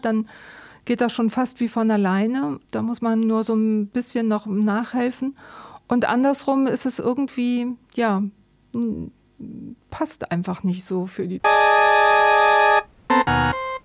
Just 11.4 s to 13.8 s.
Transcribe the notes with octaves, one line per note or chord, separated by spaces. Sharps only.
G#4 D5 D#5 G#5 A5
B3 C4 A4 C5 A5 A#5
D#2 B2 F#5 G#5 A#5 F6
C5